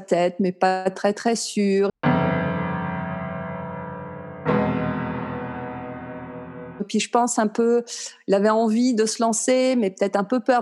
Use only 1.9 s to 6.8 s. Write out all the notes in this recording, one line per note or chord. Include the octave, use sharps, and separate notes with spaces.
G1 F2 C#3
F1 E2 B2 G#3 B3